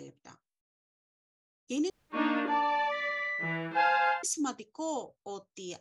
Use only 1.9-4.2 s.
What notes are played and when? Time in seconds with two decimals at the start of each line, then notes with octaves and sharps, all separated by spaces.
2.13 A#3 D4 D#4 C#6
2.48 D5 A5
2.91 B6
3.41 E3
3.75 C5 F5 G#5 A5